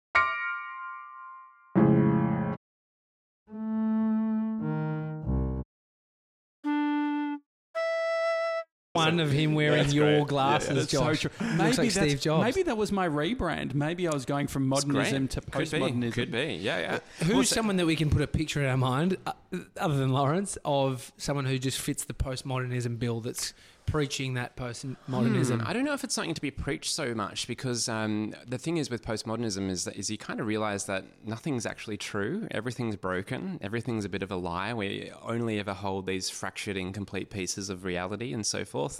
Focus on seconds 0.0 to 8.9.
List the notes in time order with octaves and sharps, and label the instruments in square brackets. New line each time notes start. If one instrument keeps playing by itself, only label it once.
[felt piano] C6 D6 F6 A#6 C#7 D7
F2 A2 C#3 G#3
[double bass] A3
D#3
C2
[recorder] D4
E5